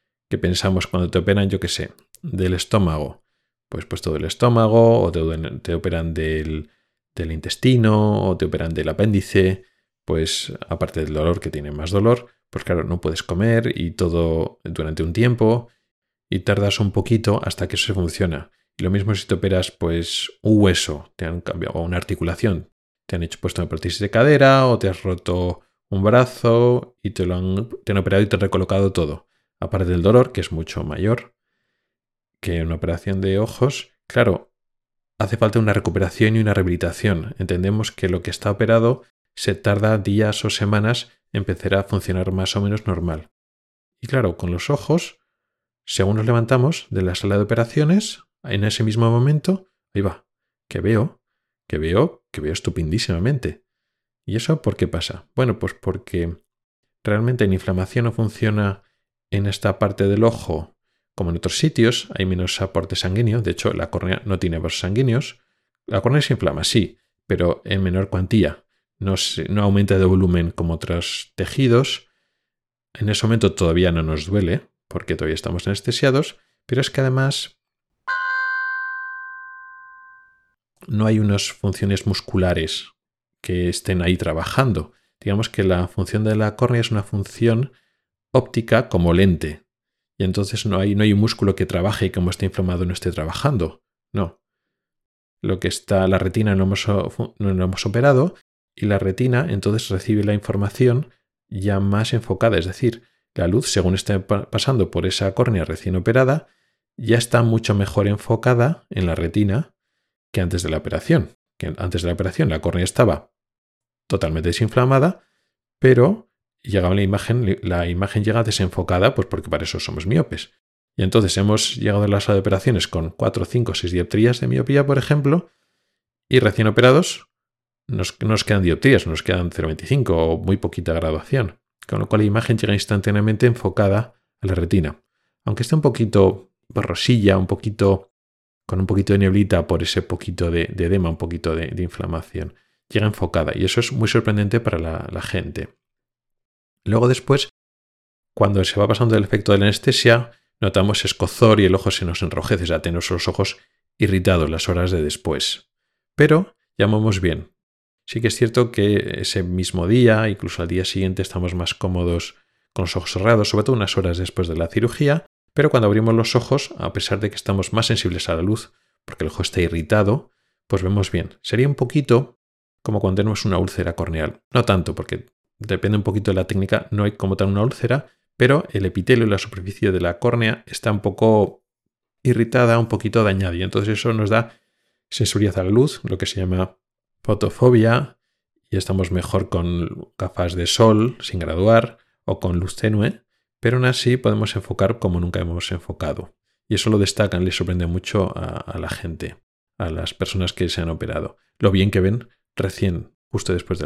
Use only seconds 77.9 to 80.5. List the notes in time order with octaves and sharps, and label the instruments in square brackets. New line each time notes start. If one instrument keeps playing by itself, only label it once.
[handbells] C6 F#6 G6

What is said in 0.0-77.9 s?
que pensamos cuando te operan, yo qué sé, del estómago pues, pues todo el estómago, o te, operan del, del, intestino, o te operan del apéndice, pues aparte del dolor que tiene más dolor, pues claro, no puedes comer y todo durante un tiempo y tardas un poquito hasta que eso se funciona. Y lo mismo si te operas pues un hueso, te han cambiado, o una articulación, te han hecho puesto una prótesis de cadera o te has roto un brazo y te lo han, te han operado y te han recolocado todo. Aparte del dolor, que es mucho mayor, que una operación de ojos, claro, hace falta una recuperación y una rehabilitación. Entendemos que lo que está operado se tarda días o semanas en empezar a funcionar más o menos normal. Y claro, con los ojos, según nos levantamos de la sala de operaciones, en ese mismo momento, ahí va, que veo, que veo, que veo estupendísimamente. ¿Y eso por qué pasa? Bueno, pues porque realmente la inflamación no funciona en esta parte del ojo como en otros sitios, hay menos aporte sanguíneo. De hecho, la córnea no tiene vasos sanguíneos. La córnea se inflama, sí, pero en menor cuantía. No, aumenta de volumen como otros tejidos. En ese momento todavía no nos duele, porque todavía estamos anestesiados, pero es que además